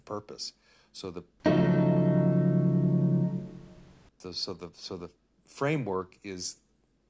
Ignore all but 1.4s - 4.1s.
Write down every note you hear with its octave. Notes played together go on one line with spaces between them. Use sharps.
C#3 F3 F#3 A3 D#4